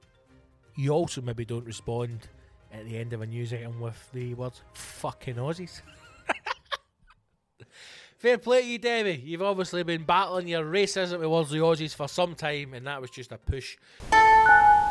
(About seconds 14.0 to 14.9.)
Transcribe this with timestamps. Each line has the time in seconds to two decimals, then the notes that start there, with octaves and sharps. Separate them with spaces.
14.12 A4
14.46 G#5 F#6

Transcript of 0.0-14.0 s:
You also maybe don't respond at the end of a news item with the words fucking Aussies. Fair play to you, Debbie. You've obviously been battling your racism towards the Aussies for some time, and that was just a push